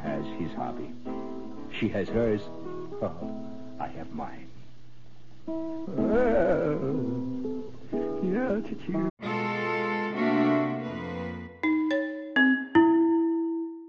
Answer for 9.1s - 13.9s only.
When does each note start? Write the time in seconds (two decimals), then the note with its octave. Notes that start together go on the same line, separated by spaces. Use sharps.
9.21 B2 G#3 F4 A4
10.13 C3 A3 A#3 D4 F#4 E5
10.82 F2 A#3 B4
11.63 D#4
11.91 C#5
12.36 C4
12.75 E4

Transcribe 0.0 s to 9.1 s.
has his hobby. She has hers. Oh, I have mine.